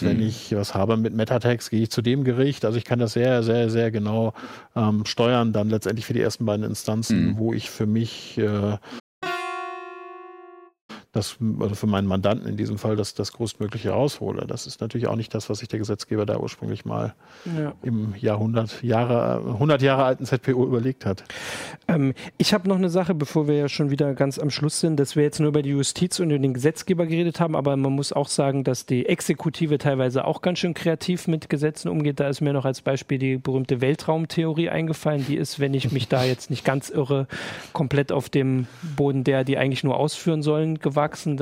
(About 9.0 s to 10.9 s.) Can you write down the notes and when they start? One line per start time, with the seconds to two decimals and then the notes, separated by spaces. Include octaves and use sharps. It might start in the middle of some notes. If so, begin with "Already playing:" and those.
9.23 F4 F#4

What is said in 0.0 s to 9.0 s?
Mhm. Wenn ich was habe mit Metatext, gehe ich zu dem Gericht. Also ich kann das sehr, sehr, sehr genau ähm, steuern, dann letztendlich für die ersten beiden Instanzen, mhm. wo ich für mich äh,